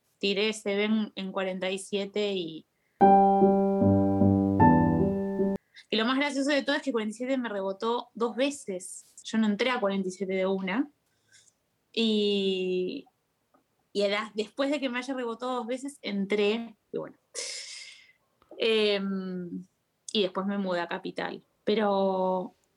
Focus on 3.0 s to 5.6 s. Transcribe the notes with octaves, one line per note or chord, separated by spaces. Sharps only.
G3 G5
G3
G2
G2
E2 A5
G3
G3